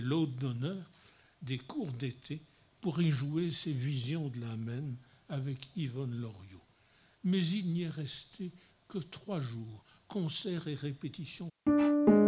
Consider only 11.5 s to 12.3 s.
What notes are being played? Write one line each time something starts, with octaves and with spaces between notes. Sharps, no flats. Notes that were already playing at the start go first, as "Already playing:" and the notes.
D4
G#3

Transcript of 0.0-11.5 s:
l'hôte d'honneur des cours d'été pour y jouer ses visions de la Maine avec Yvonne Loriot. Mais il n'y est resté que trois jours, concerts et répétitions